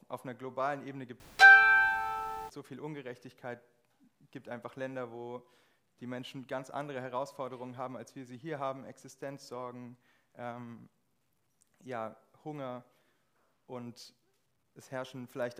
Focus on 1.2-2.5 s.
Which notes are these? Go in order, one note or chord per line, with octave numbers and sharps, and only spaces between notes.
A4 G5 G6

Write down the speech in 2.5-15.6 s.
es so viel Ungerechtigkeit. Gibt einfach Länder, wo die Menschen ganz andere Herausforderungen haben, als wir sie hier haben. Existenzsorgen, ähm, ja, Hunger und es herrschen vielleicht